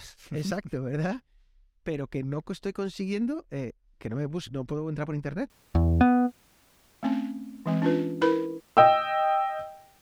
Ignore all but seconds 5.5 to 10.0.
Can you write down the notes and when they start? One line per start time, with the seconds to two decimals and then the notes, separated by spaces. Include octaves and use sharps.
5.75 E2
6.01 B3
7.03 A3 C4 C#4
7.66 E3 G#3 C4
7.82 C#4 D4 F4 B4
8.21 E4 A#4 B4 B5
8.77 D#5 G5 E6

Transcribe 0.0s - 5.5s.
Exacto, ¿verdad? Pero que no estoy consiguiendo, eh, que no me bus no puedo entrar por internet,